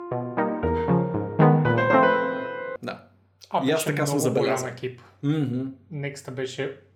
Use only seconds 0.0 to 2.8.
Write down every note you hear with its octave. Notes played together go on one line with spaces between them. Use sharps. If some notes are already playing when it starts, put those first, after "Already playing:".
Already playing: F4
B2
G3 A#3 D#4
E2 A#4
C#3 F3
G#2
D#3 G#3 B3
A#2 B4
C5
F3 A3 C4 C5
B4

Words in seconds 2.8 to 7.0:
да. А и аз беше така съм забелязал. голям екип. Мгм. Некста беше